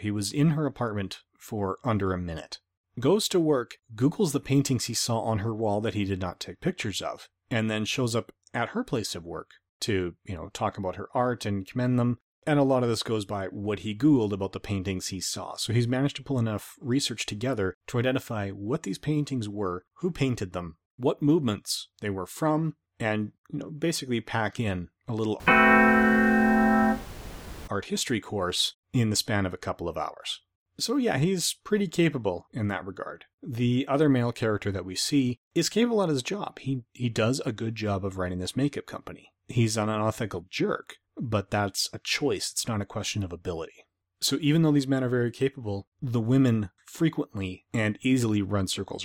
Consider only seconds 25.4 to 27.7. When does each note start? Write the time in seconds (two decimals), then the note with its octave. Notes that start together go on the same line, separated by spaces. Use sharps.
25.48 A3 C4 F#4 B4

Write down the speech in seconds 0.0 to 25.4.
He was in her apartment for under a minute. Goes to work, Googles the paintings he saw on her wall that he did not take pictures of, and then shows up at her place of work to, you know, talk about her art and commend them. And a lot of this goes by what he Googled about the paintings he saw. So he's managed to pull enough research together to identify what these paintings were, who painted them, what movements they were from, and, you know, basically pack in a little